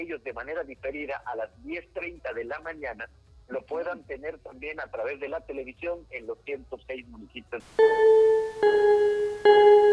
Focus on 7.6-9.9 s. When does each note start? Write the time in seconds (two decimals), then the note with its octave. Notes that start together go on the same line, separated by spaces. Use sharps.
7.79 A4
8.63 G#4
9.45 G#4